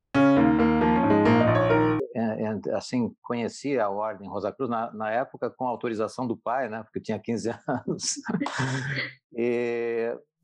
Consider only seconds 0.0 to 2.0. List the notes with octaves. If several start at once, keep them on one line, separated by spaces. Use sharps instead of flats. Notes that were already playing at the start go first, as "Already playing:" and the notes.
C#3 C#4
D#2 A#3
D#2 A#3
F3 A#3
C#4
G#2
G#3
A#1 A#3
D#4
A#1
C#5
D#3 A#4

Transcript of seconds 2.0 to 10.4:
assim conheci a Ordem Rosa Cruz na, na, época com autorização do pai, né? Porque eu tinha 15 anos. e,